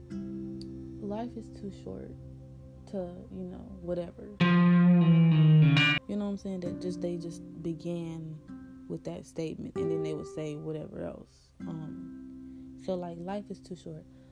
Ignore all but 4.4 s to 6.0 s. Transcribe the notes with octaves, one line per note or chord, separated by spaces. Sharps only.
F3
E3
D#3
C#3
D3